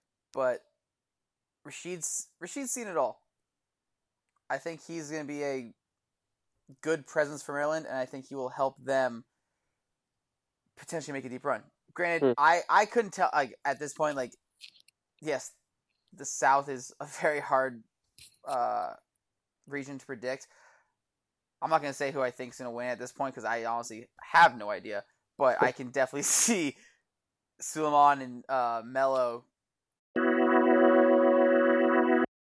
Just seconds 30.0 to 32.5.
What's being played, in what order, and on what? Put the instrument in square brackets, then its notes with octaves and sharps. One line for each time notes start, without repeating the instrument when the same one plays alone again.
[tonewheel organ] B3 E4 F#4 [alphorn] C#5
[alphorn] C#5